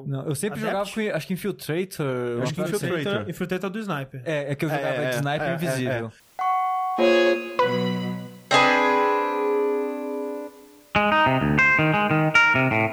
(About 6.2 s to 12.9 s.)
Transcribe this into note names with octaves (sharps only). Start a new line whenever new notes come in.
F#5 C#6
A#3 F4 G#4 C5 C#5
B2 F#3 B4 B5
C4 D4 G#4 B4
G#3
D#4
C3
D2
C5
D#3
G#3
D#3
A#4
C3
A2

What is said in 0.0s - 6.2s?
Não, eu sempre Adept? jogava com, acho que Infiltrator. Acho que assim. Infiltrator. Infiltrator do Sniper. É, é que eu jogava de Sniper invisível.